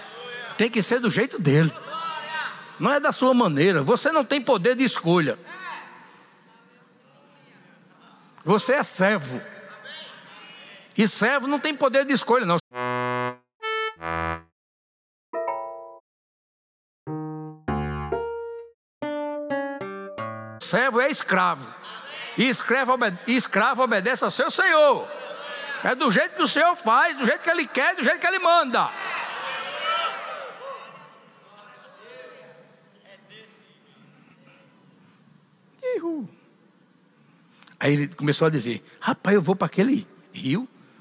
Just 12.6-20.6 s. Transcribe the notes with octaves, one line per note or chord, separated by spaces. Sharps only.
B2
A4
E2
F4 A4 A#4 E5
C#5 G5 A#5 B5
D#3
D2
A#4
D4
C#4
G3
A2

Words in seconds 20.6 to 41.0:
Servo é escravo. E escravo, escravo obedece ao seu Senhor. É do jeito que o Senhor faz, do jeito que Ele quer, do jeito que Ele manda. Aí ele começou a dizer: Rapaz, eu vou para aquele rio.